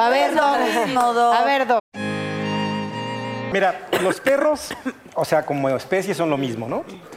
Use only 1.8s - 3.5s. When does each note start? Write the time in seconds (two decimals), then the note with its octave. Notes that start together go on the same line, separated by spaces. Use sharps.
1.95 G#2 D#3 G#3 C4 G#5
2.44 A#5
2.91 A#2 G#3 C4 A#5